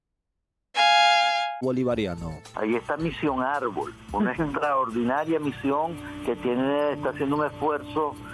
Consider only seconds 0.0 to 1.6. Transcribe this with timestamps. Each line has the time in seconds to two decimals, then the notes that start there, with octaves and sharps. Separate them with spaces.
0.75 F5 G#5